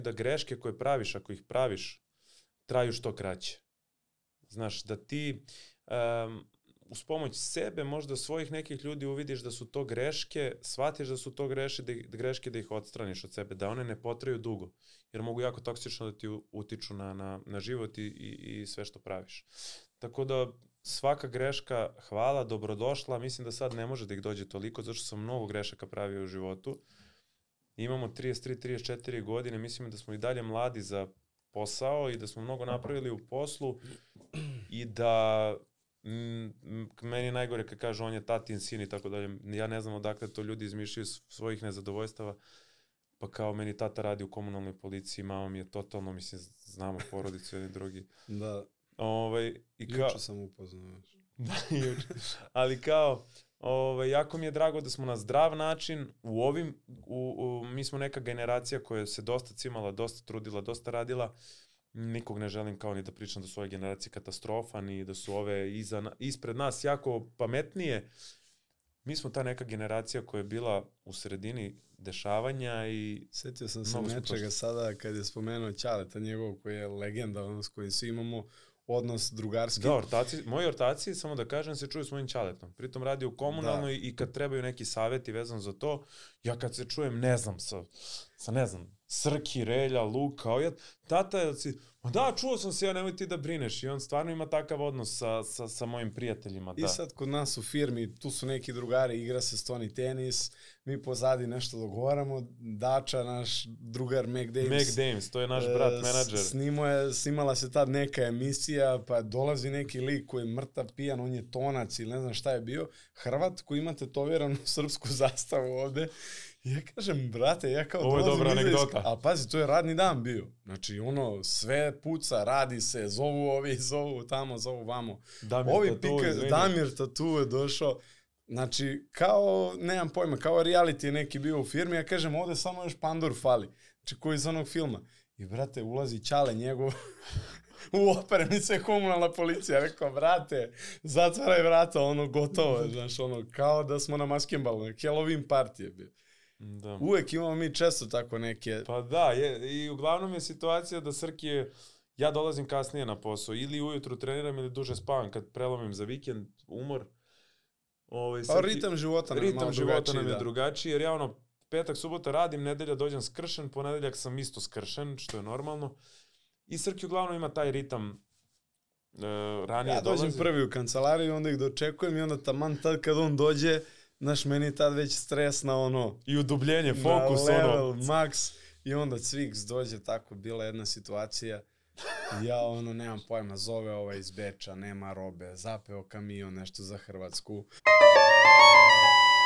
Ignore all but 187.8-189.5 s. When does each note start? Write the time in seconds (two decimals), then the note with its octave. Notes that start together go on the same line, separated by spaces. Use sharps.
187.86 D#5 C6
188.01 D5 B5
188.16 C#5 A5
188.30 A#5
188.45 A5 C6
188.59 A#5 C#6
188.74 B5 C6
188.89 B5
189.03 G#5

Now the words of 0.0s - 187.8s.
i da greške koje praviš, ako ih praviš, traju što kraće. Znaš, da ti um, uz pomoć sebe, možda svojih nekih ljudi uvidiš da su to greške, shvatiš da su to greše, da, da greške da ih odstraniš od sebe, da one ne potraju dugo, jer mogu jako toksično da ti utiču na, na, na život i, i, i sve što praviš. Tako da svaka greška, hvala, dobrodošla, mislim da sad ne može da ih dođe toliko, zato što sam mnogo grešaka pravio u životu. Imamo 33-34 godine, mislim da smo i dalje mladi za posao i da smo mnogo napravili u poslu i da m, meni najgore kad kažu on je tatin sin i tako dalje. Ja ne znam odakle to ljudi izmišljaju svojih nezadovoljstava. Pa kao meni tata radi u komunalnoj policiji, mama mi je totalno, mislim, znamo porodicu jedni drugi. Da, Ovaj, i kao, juče sam upoznao. da, juče. Ali kao, ovaj, jako mi je drago da smo na zdrav način u ovim, u, u, mi smo neka generacija koja se dosta cimala, dosta trudila, dosta radila, nikog ne želim kao ni da pričam da su ove generacije katastrofa, ni da su ove iza, ispred nas jako pametnije. Mi smo ta neka generacija koja je bila u sredini dešavanja i Setio sam se nečega prošli. sada kad je spomenuo Ćaleta njegov koji je legenda, ono s kojim svi imamo odnos drugarski. Da, ortaci, moji ortaci, samo da kažem, se čuju s mojim čaletom. Pritom radi u komunalnoj da. i kad trebaju neki saveti vezan za to, ja kad se čujem, ne znam, sa, sa ne znam, Srki, Relja, Luka, ojad, tata je, si, ma da, čuo sam se, ja nemoj ti da brineš. I on stvarno ima takav odnos sa, sa, sa mojim prijateljima. Da. I sad kod nas u firmi, tu su neki drugari, igra se stoni tenis, mi pozadi nešto dogovaramo, Dača, naš drugar Mac Davis. Meg Dames, to je naš brat, e, menadžer. Snimo je, snimala se tad neka emisija, pa dolazi neki lik koji je mrtav pijan, on je tonac ili ne znam šta je bio, Hrvat koji ima tetoviranu srpsku zastavu ovde. Ja kažem, brate, ja kao Ovo je dobra anegdota. Ali pazi, to je radni dan bio. Znači, ono, sve puca, radi se, zovu ovi, zovu tamo, zovu vamo. Damir ovi Tatu, pika, izvini. Damir Tatu je došao. Znači, kao, nemam pojma, kao reality je neki bio u firmi, ja kažem, ovde samo još Pandur fali. Znači, koji iz onog filma. I, brate, ulazi Ćale njegov u operenice komunalna policija. Rekao, brate, zatvaraj vrata, ono, gotovo je, znaš, ono, kao da smo na maskembalu, Halloween party je bio. Da. Uvek imamo mi često tako neke... Pa da, je, i uglavnom je situacija da Srki ja dolazim kasnije na posao, ili ujutru treniram ili duže spavam kad prelomim za vikend, umor. Ovaj, Pa ritam života nam je ritam života nam je da. drugačiji, jer ja ono, petak, subota radim, nedelja dođem skršen, ponedeljak sam isto skršen, što je normalno. I Srki uglavnom ima taj ritam uh, ranije Ja dođem dolazi. prvi u kancelariju, onda ih dočekujem i onda taman tad kad on dođe, znaš, meni je tad već stres na ono, I udubljenje, fokus, na level, ono. max, i onda Cviks dođe, tako, bila jedna situacija, ja ono, nemam pojma, zove ovaj iz Beča, nema robe, zapeo kamion, nešto za Hrvatsku,